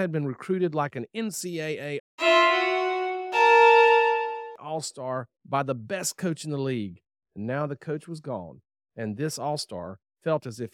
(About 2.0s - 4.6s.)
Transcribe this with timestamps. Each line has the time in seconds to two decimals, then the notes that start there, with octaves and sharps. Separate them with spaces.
2.19 F4 E5
2.51 F#4
3.32 A#4 A5